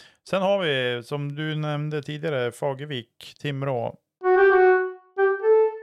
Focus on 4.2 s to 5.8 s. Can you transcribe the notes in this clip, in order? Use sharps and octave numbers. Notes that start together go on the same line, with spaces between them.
F#4
G4
F#4
G4
A4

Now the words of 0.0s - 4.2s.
Sen har vi, som du nämnde tidigare, Fagervik, Timrå.